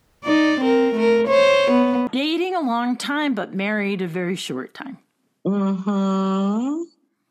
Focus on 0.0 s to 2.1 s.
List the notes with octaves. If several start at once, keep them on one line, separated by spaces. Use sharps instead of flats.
D#4 D5
C4 A#4
A3 A#4
C5 C#5
B3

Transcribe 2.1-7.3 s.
So dating a long time, but married a very short time. Hmm.